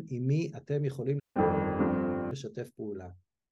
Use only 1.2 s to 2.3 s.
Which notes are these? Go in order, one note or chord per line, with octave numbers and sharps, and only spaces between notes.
G1 F2 D#3 G3 C4
G2 F3 C4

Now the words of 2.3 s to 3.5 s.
לשתף פעולה.